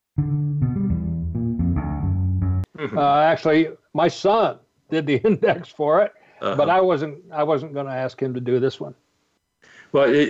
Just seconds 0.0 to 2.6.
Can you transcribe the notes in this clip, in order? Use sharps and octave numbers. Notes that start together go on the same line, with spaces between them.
D3
B2
G3
E2
A#2
F2
D2
F#2
F#2